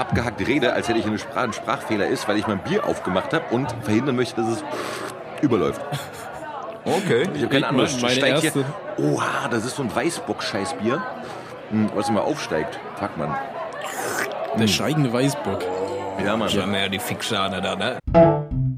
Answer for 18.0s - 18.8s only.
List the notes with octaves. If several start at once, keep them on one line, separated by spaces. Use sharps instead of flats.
D3
E3
D3
C3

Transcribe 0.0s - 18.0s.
abgehackt rede, als hätte ich eine Sprach ein Sprachfehler, ist, weil ich mein Bier aufgemacht habe und verhindern möchte, dass es überläuft. Okay. Ich habe keine Ahnung, steigt erste- hier. Oha, das ist so ein Weißbock-Scheißbier, hm, was immer aufsteigt. Fuck, man. Der steigende Weißbock. Ja, Mann. Ja, mehr die Fixsahne da, ne?